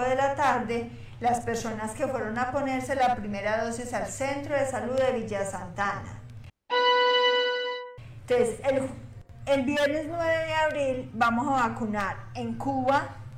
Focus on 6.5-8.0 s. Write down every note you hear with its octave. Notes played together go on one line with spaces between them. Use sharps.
B4 B5 F#6